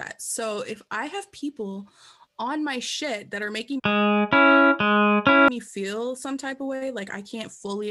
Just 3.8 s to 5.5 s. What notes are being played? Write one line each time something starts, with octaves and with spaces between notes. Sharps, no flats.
G#3
C#4 E4
G#3
C#4 E4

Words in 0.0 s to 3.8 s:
that. So if I have people on my shit that are making